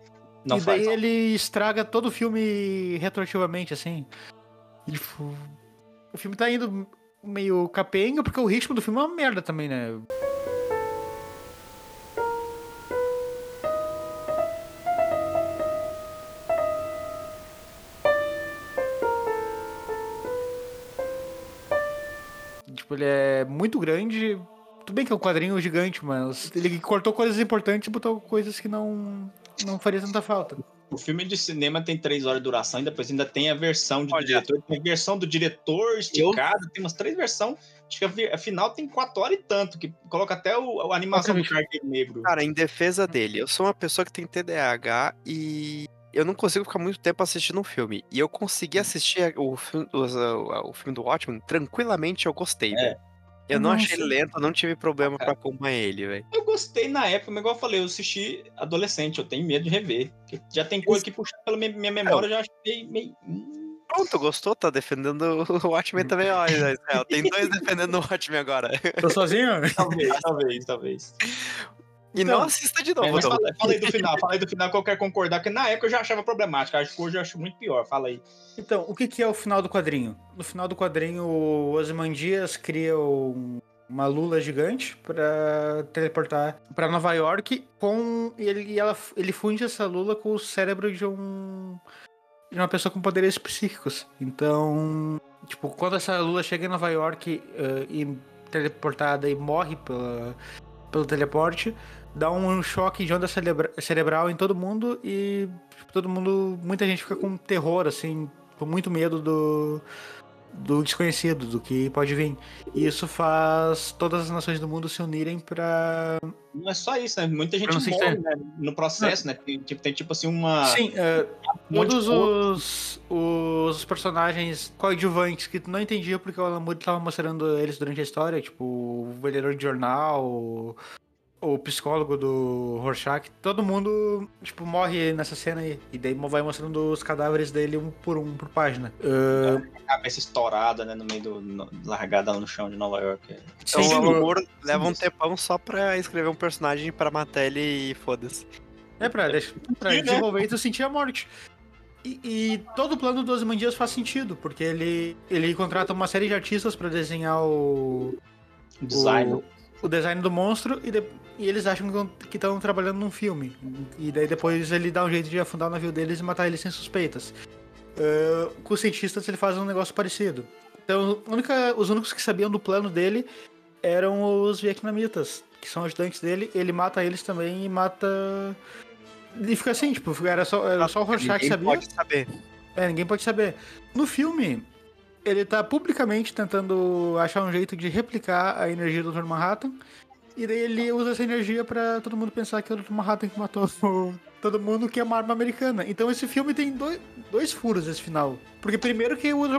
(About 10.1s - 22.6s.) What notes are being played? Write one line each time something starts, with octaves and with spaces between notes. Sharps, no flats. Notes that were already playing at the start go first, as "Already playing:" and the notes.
Already playing: C5
C#5
B4
A4
A#4
B4
D#5
D#5
E5
F5
E5
D#5
E5
D#5
E5
D#5
D5
C5
A#4
A4
A4
B4
C5
D5